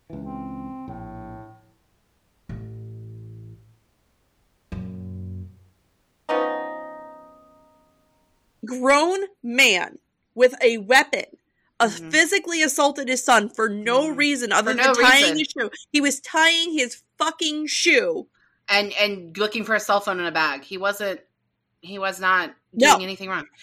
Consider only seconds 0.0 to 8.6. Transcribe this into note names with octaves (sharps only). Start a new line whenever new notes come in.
C#2 E3
C4
A#1 A2
A1
F#2 A#2
F3 B3 C#4 D#4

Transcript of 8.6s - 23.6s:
grown man with a weapon uh, Mhm. physically assaulted his son for no Mhm. reason other For than no tying reason. his shoe. He was tying his fucking shoe. and and looking for a cell phone in a bag. He wasn't he was not No. doing anything wrong.